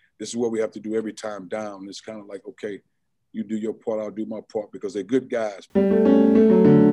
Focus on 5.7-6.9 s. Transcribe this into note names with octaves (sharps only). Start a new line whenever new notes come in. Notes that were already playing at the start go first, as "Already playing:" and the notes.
G3
A3
C#4
A3
F#3
D3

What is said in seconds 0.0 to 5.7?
this is what we have to do every time down. It's kind of like, okay, you do your part, I'll do my part because they're good guys.